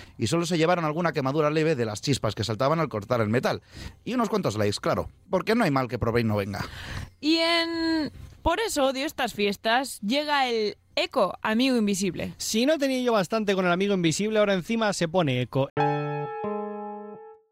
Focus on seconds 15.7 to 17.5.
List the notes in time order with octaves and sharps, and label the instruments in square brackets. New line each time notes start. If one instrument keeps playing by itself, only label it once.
[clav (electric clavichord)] D3 G5 [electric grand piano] A4 G#5
[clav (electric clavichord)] G#3